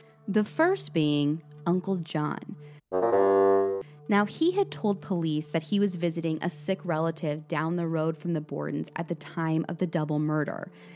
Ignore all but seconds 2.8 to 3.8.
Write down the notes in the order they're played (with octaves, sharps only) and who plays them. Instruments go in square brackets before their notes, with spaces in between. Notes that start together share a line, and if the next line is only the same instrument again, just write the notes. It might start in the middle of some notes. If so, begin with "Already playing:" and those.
[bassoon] F#2
A#2
G2